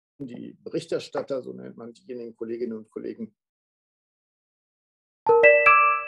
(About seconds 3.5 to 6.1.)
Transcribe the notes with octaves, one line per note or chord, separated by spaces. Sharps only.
A#4 A5
D5 B6 E7
D6 E6 G#6 D7 E7